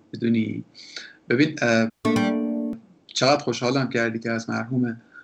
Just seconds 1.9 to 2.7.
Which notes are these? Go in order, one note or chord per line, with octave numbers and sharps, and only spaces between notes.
A3 A#3 D4
G3